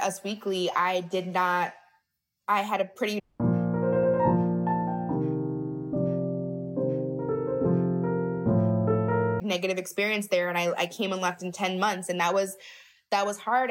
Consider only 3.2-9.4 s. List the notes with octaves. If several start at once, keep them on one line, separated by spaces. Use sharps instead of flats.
A#2 F3
A#4
C5
C5
C5
C5
A#5
A#2 F3 A5
A5
G5
C3 D#3
C3 F3 D5
C3 D#3 C5
A#4
A4
A#4
C5
C3 F3 A4
A#4
A2 F3
A4
A#4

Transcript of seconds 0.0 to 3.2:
Us Weekly. I did not, I had a pretty